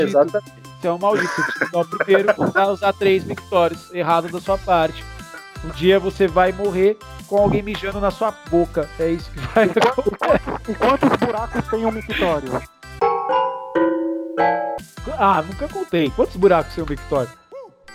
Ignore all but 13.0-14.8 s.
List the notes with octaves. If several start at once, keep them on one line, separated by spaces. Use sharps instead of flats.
G4 A#4 G5 G#5 A#5
C5 A5 B5
E4 F4 C5 C#5
A#4 C#5 D5 F5 G#5 A5